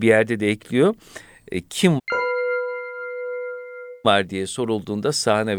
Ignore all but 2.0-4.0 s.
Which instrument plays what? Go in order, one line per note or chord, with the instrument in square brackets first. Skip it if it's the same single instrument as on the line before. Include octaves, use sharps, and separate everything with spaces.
[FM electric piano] B4 F6 C7